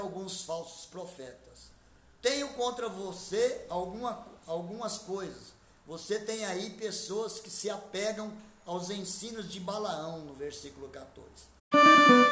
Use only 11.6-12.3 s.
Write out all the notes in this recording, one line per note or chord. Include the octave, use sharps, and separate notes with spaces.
D4 D5
D#4
D4
B3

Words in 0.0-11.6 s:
alguns falsos profetas. Tenho contra você alguma, algumas coisas. Você tem aí pessoas que se apegam aos ensinos de Balaão, no versículo 14.